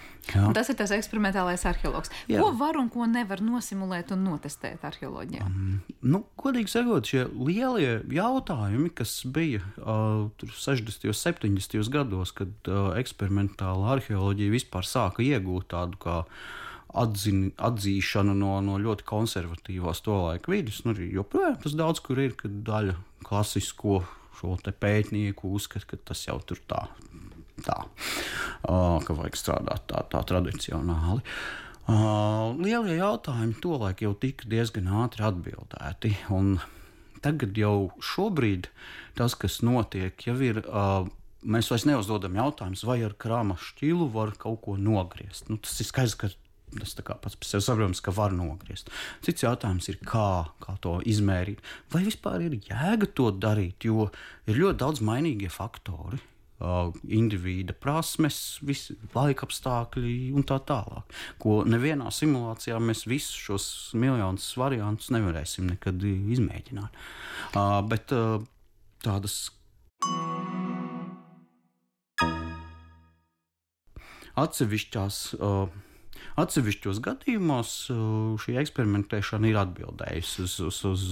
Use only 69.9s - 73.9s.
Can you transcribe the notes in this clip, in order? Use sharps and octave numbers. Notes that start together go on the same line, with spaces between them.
E3 F#3 B3 C#6
E2 A#5 D#6 G#6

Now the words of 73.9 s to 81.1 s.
atsevišķās Atsevišķos gadījumos uh, šī eksperimentēšana ir atbildējusi uz, uz, uz